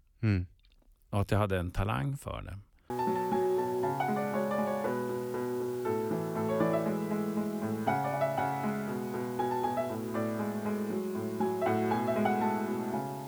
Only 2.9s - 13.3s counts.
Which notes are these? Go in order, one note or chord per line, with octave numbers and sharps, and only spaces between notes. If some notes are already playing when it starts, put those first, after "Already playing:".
Already playing: B2 G#5
A5
F#3
A5
F#3 G#5
B2 A5
C#3 A5
F#5
G#3
D5
G#3 C#5
D5
G#3
C#5
B2 B4
B2
B2
B2
A2 A4
E3
A2 A4
C#5
E3 D5
E5
G#3
G#3
G#3
A2
C#3 F#5
D5
C#3
E5
C#3 F#5
G#3
B2
B2
B2 G#5
A5
B2 G#5
E5
A2
A2 D5
G#3
G#3
F#3
A2
F#3 G#5
E5
A2 F#5
B2 G#5
E5
G#3
F#5
G#3 A5
B2
C#3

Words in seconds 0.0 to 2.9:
Mm. och att jag hade en talang för det.